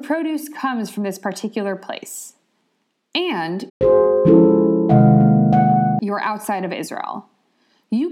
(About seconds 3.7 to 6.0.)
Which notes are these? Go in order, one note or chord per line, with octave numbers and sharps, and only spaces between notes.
F#4 G#4 C5
F3 G#3 C#4 E4 F4 A4
C3 D#3 G#3 D#5 F5 F#5
A#3
F#5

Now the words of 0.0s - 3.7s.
produce comes from this particular place and